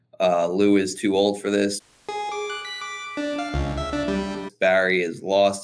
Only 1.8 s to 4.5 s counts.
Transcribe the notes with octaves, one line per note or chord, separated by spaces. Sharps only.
G#4
D6
F#6
B6
D6
D4
F5
C#2
E5
D4
G3